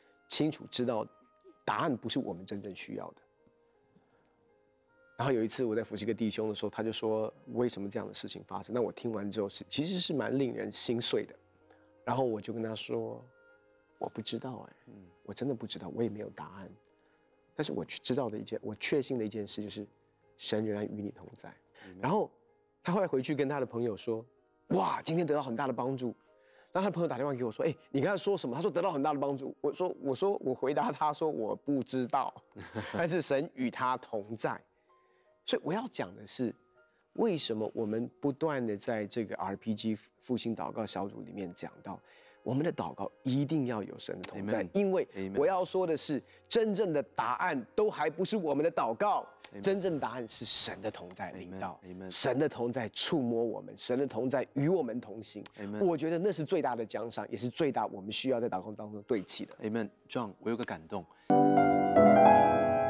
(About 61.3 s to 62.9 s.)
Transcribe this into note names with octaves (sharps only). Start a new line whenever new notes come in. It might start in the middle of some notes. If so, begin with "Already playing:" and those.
Already playing: D3 G3 B3 D4 F#5
F5
B2 G#3 B3 D4 E5
F5
G5
G#5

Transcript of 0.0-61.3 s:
清楚知道，答案不是我们真正需要的。然后有一次我在服侍一个弟兄的时候，他就说为什么这样的事情发生？那我听完之后是其实是蛮令人心碎的，然后我就跟他说，我不知道哎，嗯，我真的不知道，我也没有答案。但是我知道的一件，我确信的一件事就是，神仍然与你同在。然后他后来回去跟他的朋友说：“哇，今天得到很大的帮助。”然后他的朋友打电话给我说：“哎，你刚才说什么？”他说：“得到很大的帮助。”我说：“我说我回答他说我不知道，但是神与他同在。”所以我要讲的是，为什么我们不断的在这个 RPG 复兴祷告小组里面讲到。我们的祷告一定要有神的同在因为我要说的是，真正的答案都还不是我们的祷告，Amen. 真正的答案是神的同在领导，Amen. 神的同在触摸我们，神的同在与我们同行。Amen. 我觉得那是最大的奖赏，也是最大我们需要在祷告当中对齐的。Amen，John，我有个感动